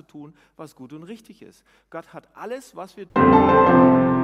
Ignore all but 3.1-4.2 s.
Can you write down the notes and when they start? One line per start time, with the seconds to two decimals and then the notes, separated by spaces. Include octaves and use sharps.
3.16 F2 D3 G3 C4 C5
3.33 A4
3.49 C5
3.66 C3 F3 C4 C5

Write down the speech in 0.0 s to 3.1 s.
tun, was gut und richtig ist. Gott hat alles, was wir